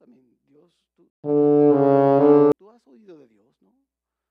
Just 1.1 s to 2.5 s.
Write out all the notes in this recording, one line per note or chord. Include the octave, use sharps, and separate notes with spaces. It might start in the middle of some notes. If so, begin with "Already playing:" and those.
D3
C#3
D3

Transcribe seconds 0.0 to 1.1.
I Dios, tú,